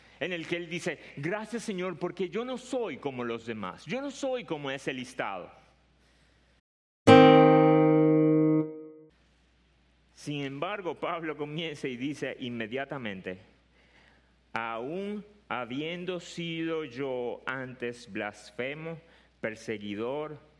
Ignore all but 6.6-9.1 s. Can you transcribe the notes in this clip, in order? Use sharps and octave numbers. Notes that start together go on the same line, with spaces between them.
D#3 C4